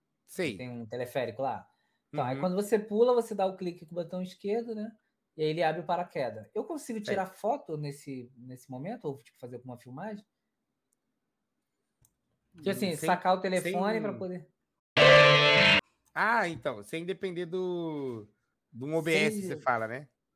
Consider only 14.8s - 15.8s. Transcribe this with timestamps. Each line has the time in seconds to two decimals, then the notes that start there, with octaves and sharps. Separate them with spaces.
14.97 D3 C5 D5 E5
15.57 G2 D#4